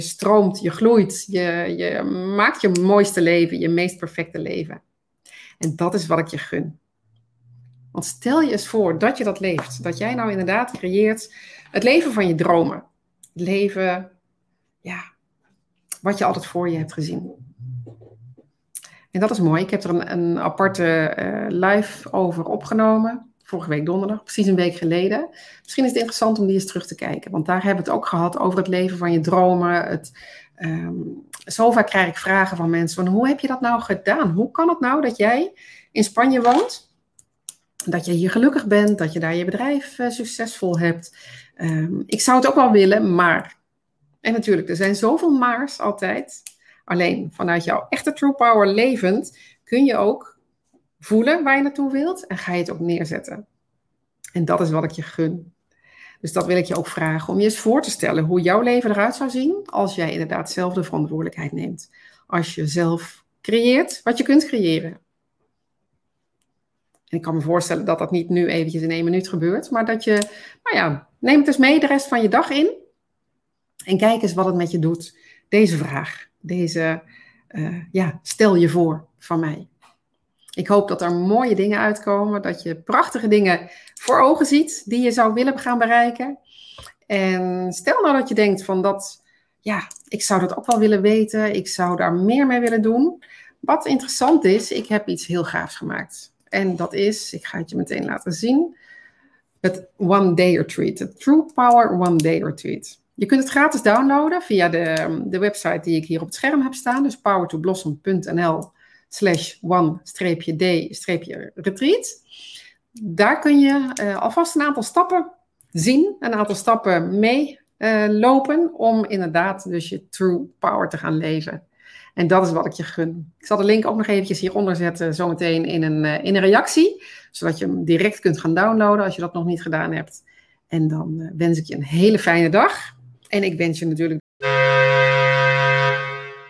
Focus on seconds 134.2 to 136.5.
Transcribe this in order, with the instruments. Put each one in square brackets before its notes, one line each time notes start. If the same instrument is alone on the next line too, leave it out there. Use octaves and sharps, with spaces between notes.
[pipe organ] C#3 C5